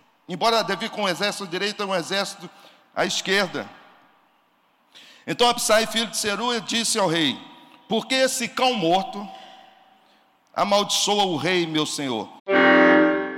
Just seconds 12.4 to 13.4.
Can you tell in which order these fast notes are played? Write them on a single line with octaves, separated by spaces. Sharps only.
G3 F2 D#3